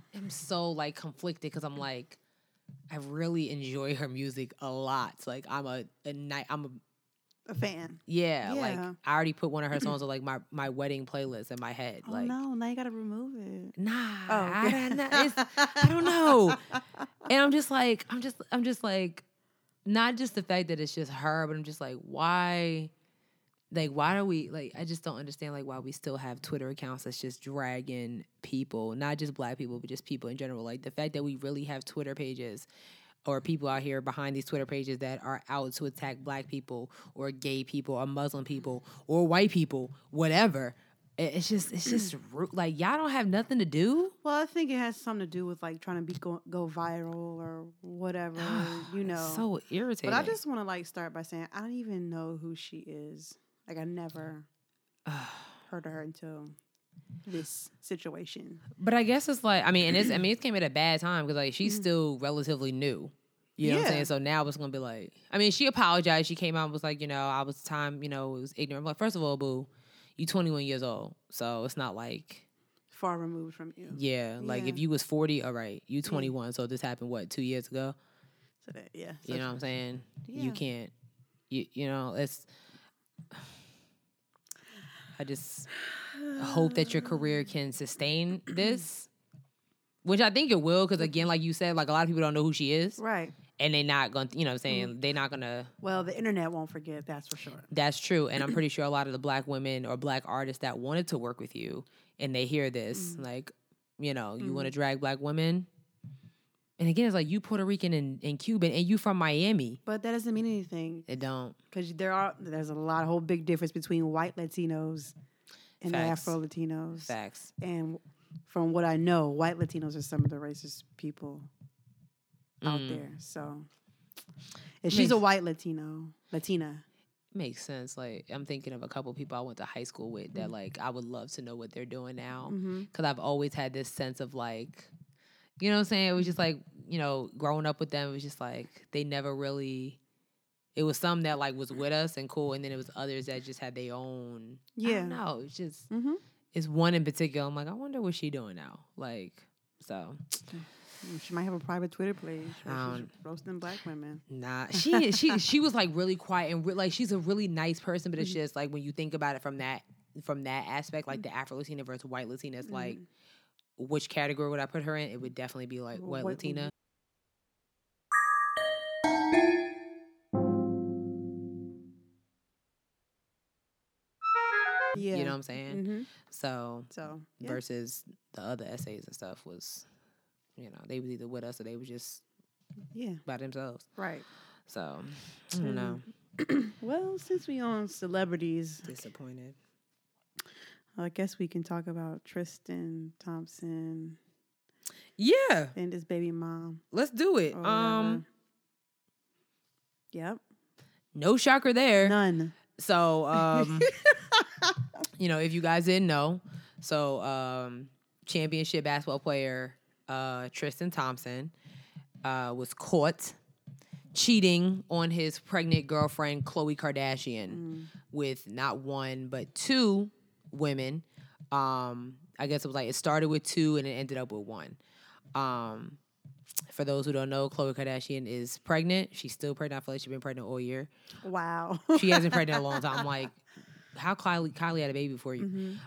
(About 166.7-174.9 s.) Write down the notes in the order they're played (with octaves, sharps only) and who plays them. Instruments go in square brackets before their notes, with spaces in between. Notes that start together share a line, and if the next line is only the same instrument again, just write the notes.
[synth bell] D6 D#6 G#6 A#6
D#5 A#6 G7
D#4 E5 F#5 A5 A#5
E4 F4 E5 G5
[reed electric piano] G#2 F3 F#3 C4 F4
[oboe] E6
A#4
G#4
F#5
C5